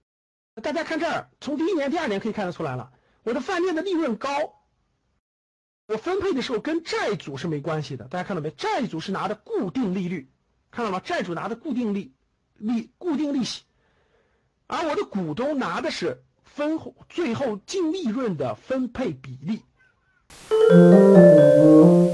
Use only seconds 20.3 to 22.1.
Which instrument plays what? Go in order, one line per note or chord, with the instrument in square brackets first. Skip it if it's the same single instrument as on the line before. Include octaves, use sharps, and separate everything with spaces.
[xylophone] A4
A#4
[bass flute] F3 [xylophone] C5
[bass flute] G3 [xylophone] D#5
[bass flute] F3 [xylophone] D5
[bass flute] D#3
[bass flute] D3 [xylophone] C5
[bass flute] D3
D#3
F3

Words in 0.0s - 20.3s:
大家看这儿，从第一年、第二年可以看得出来了，我的饭店的利润高，我分配的时候跟债主是没关系的。大家看到没？债主是拿的固定利率，看到吗？债主拿的固定利利固定利息，而我的股东拿的是。分最后净利润的分配比例，